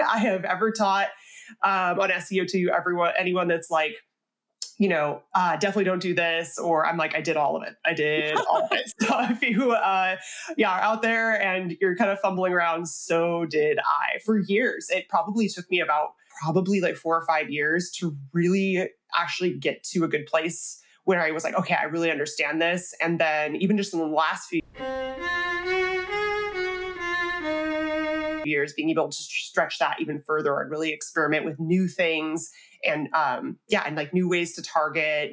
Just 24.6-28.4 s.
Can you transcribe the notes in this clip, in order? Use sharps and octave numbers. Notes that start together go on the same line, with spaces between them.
C4
F4
F#4
G#4
F#4
F4
D#4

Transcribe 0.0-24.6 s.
I have ever taught um, on SEO to everyone, anyone that's like, you know, uh, definitely don't do this, or I'm like, I did all of it. I did all of it. So if you, uh, yeah, are out there and you're kind of fumbling around, so did I for years. It probably took me about probably like four or five years to really actually get to a good place where I was like, okay, I really understand this. And then even just in the last few